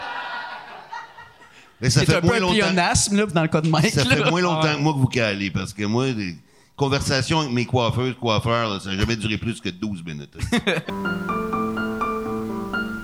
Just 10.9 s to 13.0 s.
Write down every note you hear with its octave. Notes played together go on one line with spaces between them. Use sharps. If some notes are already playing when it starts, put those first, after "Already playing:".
Already playing: G2
F3 F6
A3 D6
A2 D6
A3 F6
A3 D6
A2
G3
A2 F6